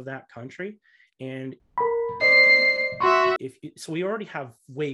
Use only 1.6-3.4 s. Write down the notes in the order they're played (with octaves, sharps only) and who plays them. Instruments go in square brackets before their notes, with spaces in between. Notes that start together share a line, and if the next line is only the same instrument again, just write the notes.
[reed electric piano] A#4 B5
[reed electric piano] C5 D5 D#5 [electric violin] C7
[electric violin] F#4 E5 [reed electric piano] C6 C#6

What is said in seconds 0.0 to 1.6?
that country. And